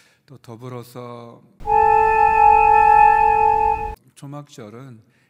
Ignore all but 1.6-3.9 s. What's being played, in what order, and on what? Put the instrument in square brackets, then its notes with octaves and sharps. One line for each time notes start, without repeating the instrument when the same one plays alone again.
[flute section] A4 G#5 A5